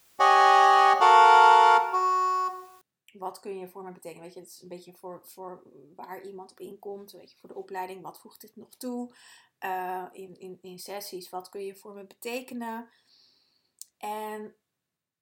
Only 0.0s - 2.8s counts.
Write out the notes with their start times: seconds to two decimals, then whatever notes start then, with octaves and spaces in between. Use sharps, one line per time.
0.20 G4 C#5 D#5 F#5 G#5
1.00 F#4 A4 A#4 F5 F#5
1.93 F#4